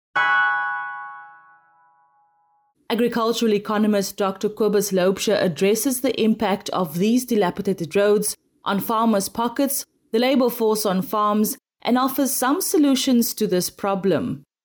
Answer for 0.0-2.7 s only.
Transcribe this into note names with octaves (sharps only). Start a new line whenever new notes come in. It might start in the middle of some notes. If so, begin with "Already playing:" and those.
G#5 B5 C#6 E6 F#6